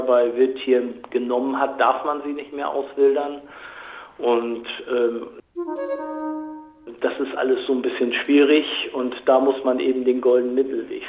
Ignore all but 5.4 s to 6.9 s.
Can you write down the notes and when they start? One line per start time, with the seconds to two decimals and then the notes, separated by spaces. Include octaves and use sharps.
5.56 F4
5.66 D#4
5.77 C#5
5.87 C#5
5.97 D#4